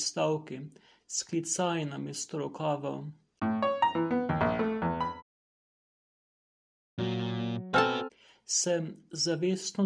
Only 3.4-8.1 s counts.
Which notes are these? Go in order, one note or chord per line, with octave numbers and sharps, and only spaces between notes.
A2
C#5
A#5
E3
B3
D#2
A#1
A3
E2
B5
A#2 F#3
C4 F#4 A4 B4 G#5 A5 E6 F6